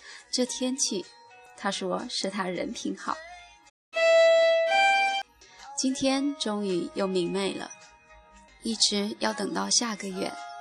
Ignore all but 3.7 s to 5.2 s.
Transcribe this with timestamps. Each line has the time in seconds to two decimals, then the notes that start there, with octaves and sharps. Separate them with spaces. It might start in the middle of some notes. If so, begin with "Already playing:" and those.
3.94 E5
4.68 G5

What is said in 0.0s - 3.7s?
这天气。他说是他人品好，